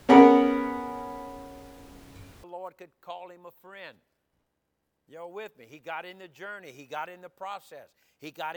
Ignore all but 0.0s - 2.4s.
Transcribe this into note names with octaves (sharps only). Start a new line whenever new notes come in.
B3 C#4 G#4 A#4 F#5 B5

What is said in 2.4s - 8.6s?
Lord could call him a friend. You're with me. He got in the journey, he got in the process, he got